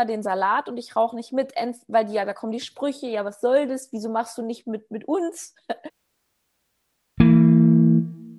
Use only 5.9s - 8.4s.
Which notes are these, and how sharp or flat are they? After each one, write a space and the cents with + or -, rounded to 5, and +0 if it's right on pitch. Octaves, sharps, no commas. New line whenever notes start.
E3 +0 A#3 -35